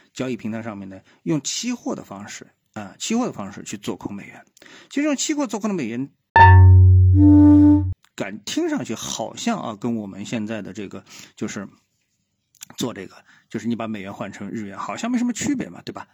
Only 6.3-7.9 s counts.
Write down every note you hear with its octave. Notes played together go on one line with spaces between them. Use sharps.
F#2
D4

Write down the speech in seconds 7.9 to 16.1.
感听上去好像啊，跟我们现在的这个就是。做这个就是你把美元换成日元，好像没什么区别嘛，对吧？